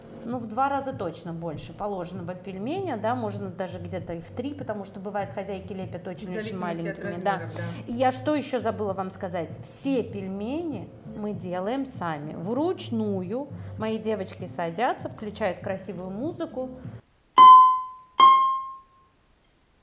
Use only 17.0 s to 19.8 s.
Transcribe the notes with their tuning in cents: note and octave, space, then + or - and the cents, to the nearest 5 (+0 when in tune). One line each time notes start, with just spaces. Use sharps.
C6 -40
C6 +30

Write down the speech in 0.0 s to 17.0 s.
ну, в два раза точно больше положенного пельменя, да, можно даже где-то и в три, потому что бывает хозяйки лепят очень-очень маленькими. Размеров, да. да. И я что еще забыла вам сказать? Все пельмени мы делаем сами, вручную. Мои девочки садятся, включают красивую музыку,